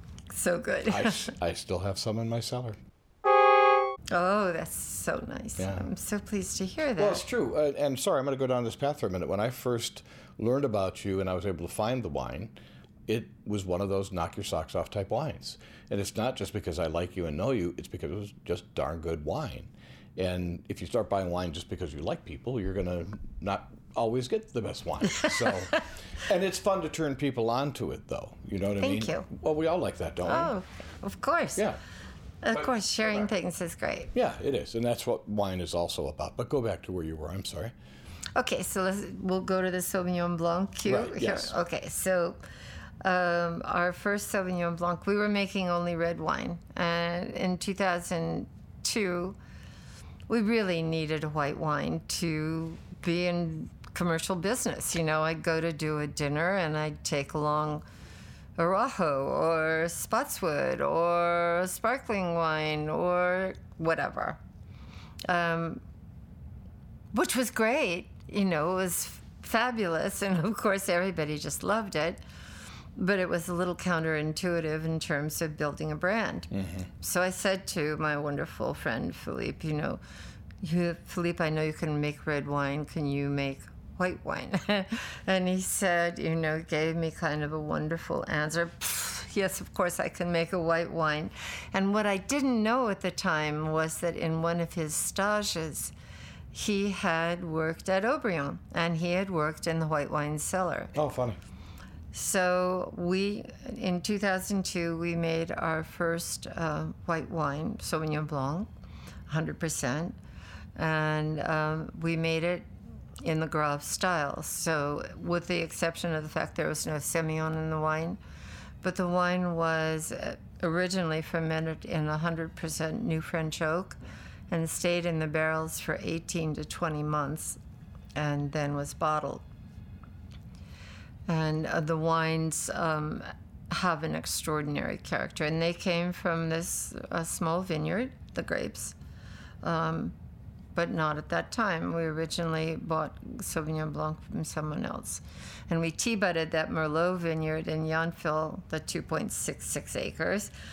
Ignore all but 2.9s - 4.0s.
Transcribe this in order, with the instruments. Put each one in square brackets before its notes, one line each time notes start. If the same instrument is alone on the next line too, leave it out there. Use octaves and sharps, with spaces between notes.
[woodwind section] G4 C5 C#6 [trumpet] G#4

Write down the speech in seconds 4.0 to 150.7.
Oh, that's so nice. Yeah. I'm so pleased to hear that. Well, it's true. Uh, and sorry, I'm going to go down this path for a minute. When I first learned about you and I was able to find the wine, it was one of those knock your socks off type wines. And it's not just because I like you and know you, it's because it was just darn good wine. And if you start buying wine just because you like people, you're going to not always get the best wine. So, and it's fun to turn people on to it, though. You know what I mean? Thank you. Well, we all like that, don't we? oh, of course. Yeah. Of But- course, sharing things is great. Yeah, it is. And that's what wine is also about. But go back to where you were. I'm sorry. Okay, so let's we'll go to the Sauvignon Blanc cue. Right, here. yes. Okay, so um, our first Sauvignon Blanc, we were making only red wine, and in 2002, we really needed a white wine to be in commercial business. You know, I'd go to do a dinner, and I'd take along. Araujo or Spottswoode or sparkling wine or whatever Um, which was great. You know, it was fabulous. And of course, everybody just loved it. But it was a little counterintuitive in terms of building a brand. So I said to my wonderful friend, Philippe, you know, you, Philippe, I know you can make red wine. Can you make white wine? and he said, you know, gave me kind of a wonderful answer. Yes, of course, I can make a white wine. And what I didn't know at the time was that in one of his stages, he had worked at Haut-Brion and he had worked in the white wine cellar. Oh, funny. So we, in 2002, we made our first uh, white wine, Sauvignon Blanc, 100%, and um, we made it in the Graves style. So, with the exception of the fact there was no Semillon in the wine, but the wine was uh, originally fermented in 100% New French oak and stayed in the barrels for 18 to 20 months and then was bottled. And uh, the wines um, have an extraordinary character. And they came from this uh, small vineyard, the grapes, um, but not at that time. We originally bought Sauvignon Blanc from someone else. And we T-budded that Merlot vineyard in Yountville, the 2.66 acres,